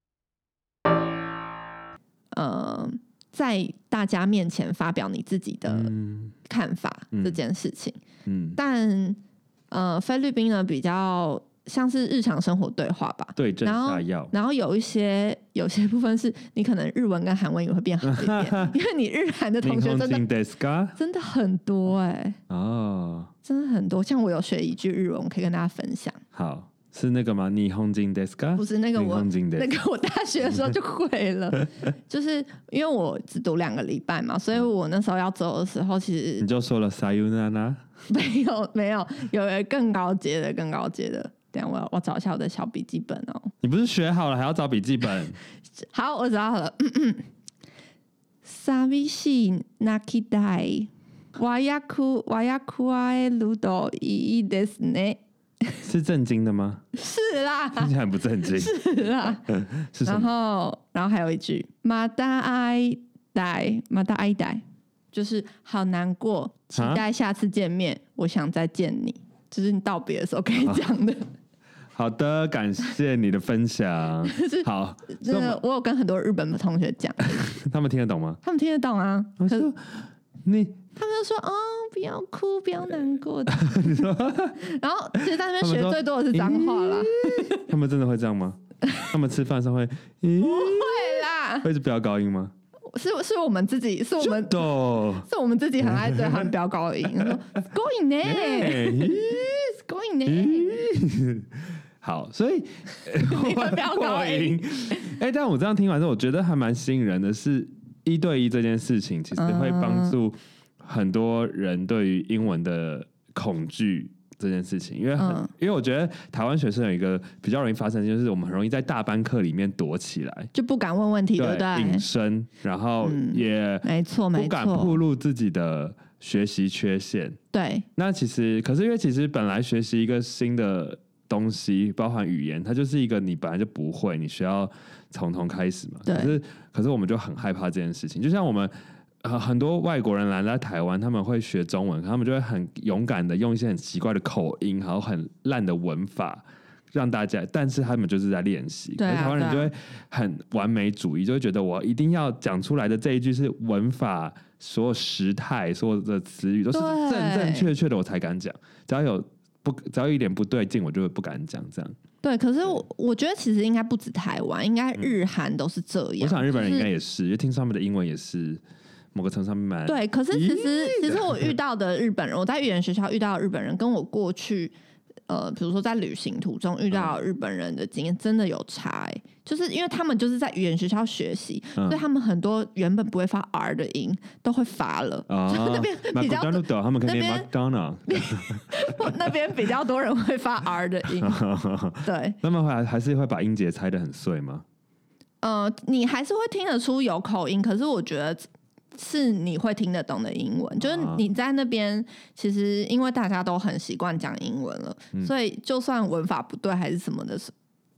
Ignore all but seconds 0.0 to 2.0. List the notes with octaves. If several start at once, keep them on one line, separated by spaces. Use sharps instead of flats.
A1 D5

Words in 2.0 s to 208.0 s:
呃在大家面前发表你自己的看法、这件事情，嗯，但呃菲律宾呢比较像是日常生活对话吧，对症然后下药，然后有一些 有些部分是你可能日文跟韩文也会变好一点， 因为你日韩的同学真的真的很多哎、哦，真的很多。像我有学一句日文，我可以跟大家分享，好，是那个吗？霓虹金 deska 不是那个我那个我大学的时候就会了，就是因为我只读两个礼拜嘛，所以我那时候要走的时候，其实你就说了 sayonara，没有没有有一个更高阶的更高阶的。等一下我要我找一下我的小笔记本哦。你不是学好了还要找笔记本？好，我找到了。寂しい泣きたい。わやくわやくわえるといいですね。是正经的吗？是啦，听起来很不正经，是啦。然 是什么？后，然后还有一句“また会いたい，また会いたい”，就是好难过，期待下次见面，我想再见你，就是你道别的时候可以讲的。好的，感谢你的分享。好，真的，我有跟很多日本的同学讲，他们听得懂吗？他们听得懂啊。可是我说你他们就说：“哦，不要哭，不要难过的。”然后其实在那边学最多的是脏话啦，他们真的会这样吗？他们吃饭的时候会，不，会啦，会一直飙高音吗？是是我们自己，是我们都，是我们自己很爱对他们飙高音，说 “going 呢哎咦，going 呢 好，所以你会飙高音音。哎，但我这样听完之后，我觉得还蛮吸引人的是，一对一这件事情，其实会帮助很多人对于英文的恐惧。这件事情，因为很，嗯因为我觉得台湾学生有一个比较容易发生，就是我们很容易在大班课里面躲起来，就不敢问问题，对不对隐？身，然后也没错，没错不敢，暴露自己的学习缺陷。对，那其实，可是因为其实本来学习一个新的东西，包含语言，它就是一个你本来就不会，你需要从头开始嘛。对可是，可是我们就很害怕这件事情。就像我们呃很多外国人来在台湾，他们会学中文，他们就会很勇敢的用一些很奇怪的口音，还有很烂的文法。让大家，但是他们就是在练习。对台湾人就会很完美主义，就会觉得我一定要讲出来的这一句是文法、所有时态、所有的词语都是正正确确的，我才敢讲。只要有不，只要有一点不对劲，我就会不敢讲。这样，对。可是我我觉得其实应该不止台湾，应该日韩都是这样。嗯我想日本人应该就是也是，因为听说他们的英文也是某个程度上面蛮对，可是其实其实我遇到的日本人，我在语言学校遇到的日本人，跟我过去呃，比如说在旅行途中遇到日本人的经验，真的有差、欸。就是因为他们就是在语言学校学习，嗯所以他们很多原本不会发 R 的音都会发了。啊， 那边比较那边 那边比较多人会发 R 的音，对，那么还还是会把音节拆的很碎吗？呃，你还是会听得出有口音，可是我觉得是你会听得懂的英文。就是啊你在那边，其实因为大家都很习惯讲英文了，嗯所以就算文法不对还是什么的，